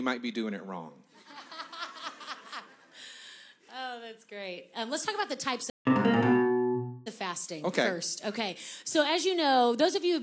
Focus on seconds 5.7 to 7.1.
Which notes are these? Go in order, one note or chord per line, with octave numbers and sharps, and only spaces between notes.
C3
G#2
A#3
A#2
B2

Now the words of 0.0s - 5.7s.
might be doing it wrong. Oh, that's great. Um, let's talk about the types